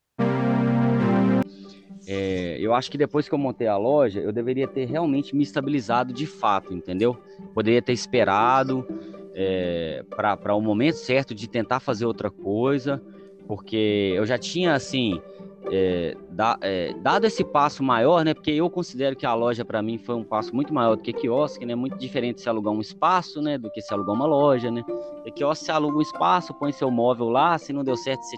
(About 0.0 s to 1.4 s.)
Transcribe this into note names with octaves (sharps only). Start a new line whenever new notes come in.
C3 G3 A#3
A#2 G3 C4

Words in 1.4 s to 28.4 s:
é, eu acho que depois que eu montei a loja, eu deveria ter realmente me estabilizado de fato, entendeu? Poderia ter esperado é, para o um momento certo de tentar fazer outra coisa, porque eu já tinha, assim, é, da, é, dado esse passo maior, né? Porque eu considero que a loja para mim foi um passo muito maior do que quiosque, né? Muito diferente se alugar um espaço, né? Do que se alugar uma loja, né? E quiosque você aluga um espaço, põe seu móvel lá, se não deu certo você